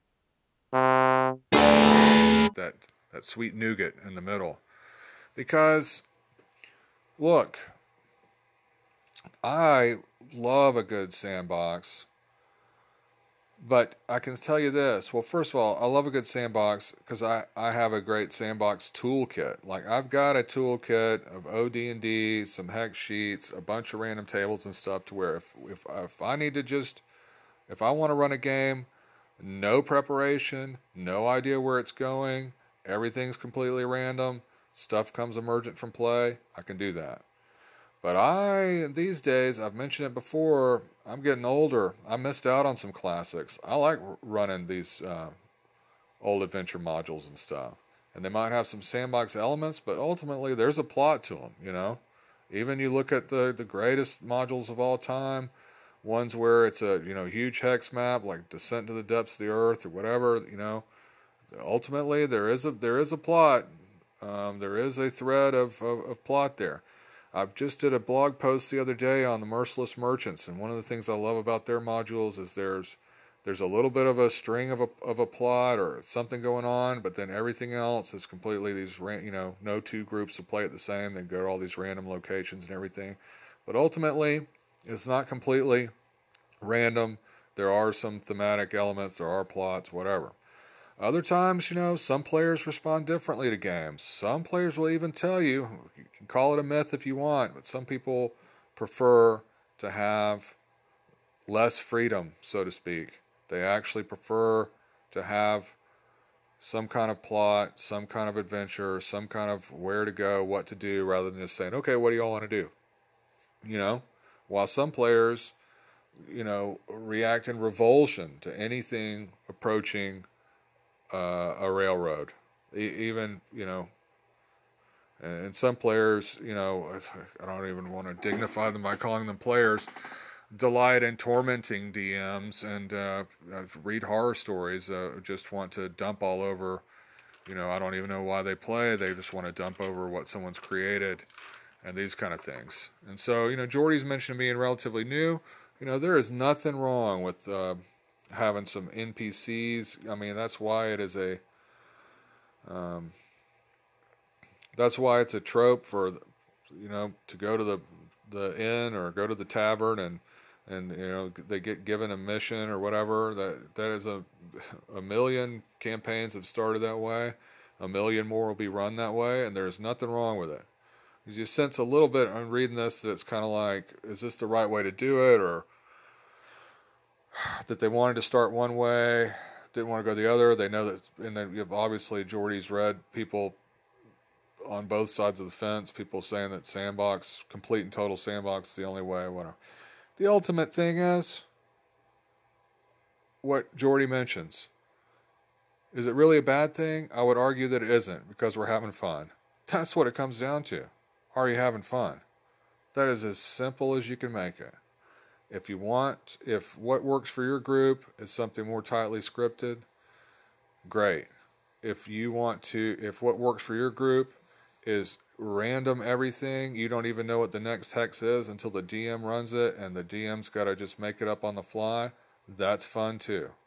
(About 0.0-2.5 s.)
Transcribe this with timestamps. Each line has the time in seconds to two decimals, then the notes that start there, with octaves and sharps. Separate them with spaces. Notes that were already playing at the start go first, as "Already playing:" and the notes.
0.74 C3
1.53 D2 A3 D4 F#4 G#4 B4